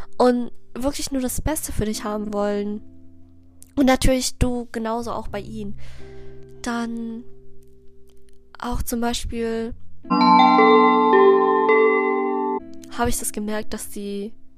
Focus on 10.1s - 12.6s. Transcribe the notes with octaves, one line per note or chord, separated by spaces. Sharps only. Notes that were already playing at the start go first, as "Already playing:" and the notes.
Already playing: F#3 B3 D4 C6
A5
G5
A4
G4
A4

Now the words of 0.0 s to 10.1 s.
und wirklich nur das Beste für dich haben wollen. Und natürlich du genauso auch bei ihnen. Dann auch zum Beispiel